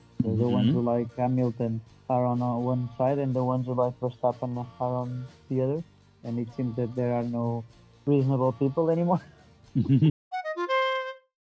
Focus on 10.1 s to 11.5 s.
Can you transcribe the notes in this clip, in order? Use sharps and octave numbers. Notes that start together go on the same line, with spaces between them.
F#5
D#5
F4
C5